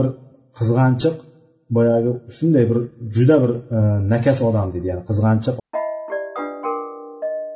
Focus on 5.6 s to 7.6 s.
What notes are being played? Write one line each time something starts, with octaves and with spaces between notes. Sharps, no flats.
E4 D#5 E5 F#5 B5
E4 G4 D5
D4 F4 G4 B4 F#5 D#6
G#4 A#4 F#5 G5 C6
D#5